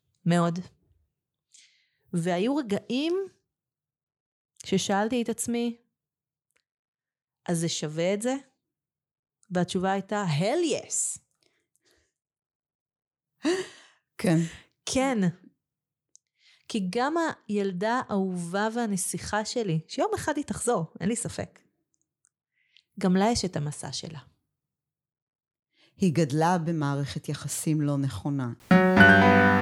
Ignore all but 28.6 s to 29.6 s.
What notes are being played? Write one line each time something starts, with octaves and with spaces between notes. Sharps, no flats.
F#3
G2 F#6
G6
B3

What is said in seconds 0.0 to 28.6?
מאוד. והיו רגעים ששאלתי את עצמי, אז זה שווה את זה? והתשובה הייתה, hell yes. כן. כן. כי גם הילדה האהובה והנסיכה שלי, שיום אחד היא תחזור, אין לי ספק. גם לה יש את המסע שלה. היא גדלה במערכת יחסים לא נכונה.